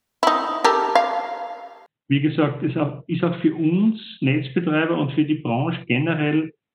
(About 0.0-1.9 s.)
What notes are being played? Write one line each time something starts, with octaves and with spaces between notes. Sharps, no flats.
D#4 E4
G4 A4 A#4
F5